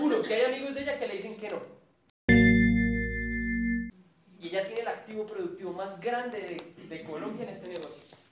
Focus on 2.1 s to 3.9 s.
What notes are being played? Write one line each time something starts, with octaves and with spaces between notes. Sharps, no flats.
A1 F#3 A#3 A6 C7